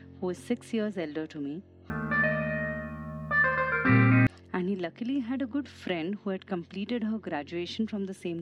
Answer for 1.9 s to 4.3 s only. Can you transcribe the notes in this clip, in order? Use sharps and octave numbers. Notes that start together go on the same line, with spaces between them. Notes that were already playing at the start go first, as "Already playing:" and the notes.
Already playing: D#2 D#3 A3
D5
D#5
D5
C5
C5
A#4
A#2 G3 C4 G4
D#4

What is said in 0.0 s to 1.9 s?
who is six years elder to me,